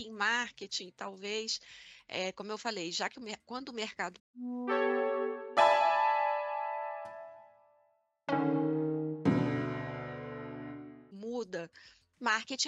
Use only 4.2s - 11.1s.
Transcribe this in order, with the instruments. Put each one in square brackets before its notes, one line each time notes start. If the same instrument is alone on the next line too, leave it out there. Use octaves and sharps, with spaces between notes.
[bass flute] B3
[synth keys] G4 A4 C#5
[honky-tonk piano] D5 E5 G#5 A5 B5
[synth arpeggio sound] D3 C#4 [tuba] D#3
[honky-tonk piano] D2 B2 D3